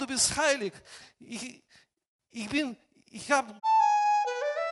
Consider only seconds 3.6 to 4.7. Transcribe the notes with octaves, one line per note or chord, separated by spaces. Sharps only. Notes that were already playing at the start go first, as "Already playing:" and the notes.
A5
G#5
B4
D5
E5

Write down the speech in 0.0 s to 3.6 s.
du bist heilig. Ich, ich, bin, ich, hab,